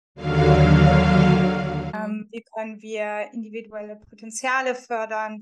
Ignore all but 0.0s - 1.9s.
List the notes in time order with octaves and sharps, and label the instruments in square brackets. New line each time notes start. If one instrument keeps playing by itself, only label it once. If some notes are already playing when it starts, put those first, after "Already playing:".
[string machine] D#2 D3 F#3 F5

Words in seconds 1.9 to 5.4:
Ähm, wie können wir individuelle Potenziale fördern?